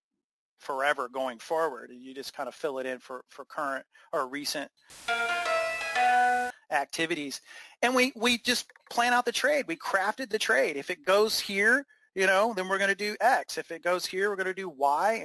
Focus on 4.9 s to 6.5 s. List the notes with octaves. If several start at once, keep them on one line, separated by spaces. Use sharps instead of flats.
A#3
F4
E5
G#5
B3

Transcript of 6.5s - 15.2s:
activities. And we, we just plan out the trade. We crafted the trade. If it goes here, you know, then we're going to do X. If it goes here, we're going to do Y.